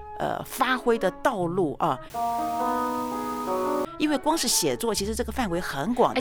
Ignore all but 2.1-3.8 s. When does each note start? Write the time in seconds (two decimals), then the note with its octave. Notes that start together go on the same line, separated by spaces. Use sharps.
2.14 A#3
2.38 D#4
2.60 B3
3.11 G#4
3.47 F#3
3.65 D4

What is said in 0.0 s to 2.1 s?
呃发挥的道路啊。